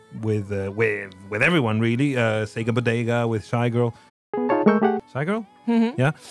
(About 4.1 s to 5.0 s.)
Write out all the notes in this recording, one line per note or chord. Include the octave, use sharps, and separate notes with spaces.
B3 G#4
D#4 F4 G#4 C#5 A5
G#3 A3 A#4 C#6 E6 G6
A3 G4 G#4 F#5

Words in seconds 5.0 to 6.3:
Shygirl? Yeah.